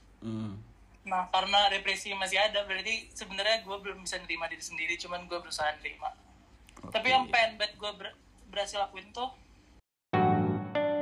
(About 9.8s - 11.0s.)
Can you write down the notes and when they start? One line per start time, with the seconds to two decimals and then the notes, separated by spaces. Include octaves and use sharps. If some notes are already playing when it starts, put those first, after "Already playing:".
10.13 A1 G2 F#3 F#4
10.75 D4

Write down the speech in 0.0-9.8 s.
Hmm. nah karena depresi masih ada berarti sebenarnya gue belum bisa nerima diri sendiri cuman gue berusaha nerima. Tapi Oke. yang pengen banget gue ber- berhasil lakuin tuh